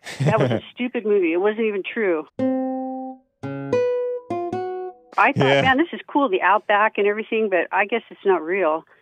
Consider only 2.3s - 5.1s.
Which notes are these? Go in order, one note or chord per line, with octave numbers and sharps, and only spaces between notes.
C4
C#3
B4
F4
F#4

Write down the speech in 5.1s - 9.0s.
I thought, Yeah. man, this is cool, the outback and everything, but I guess it's not real.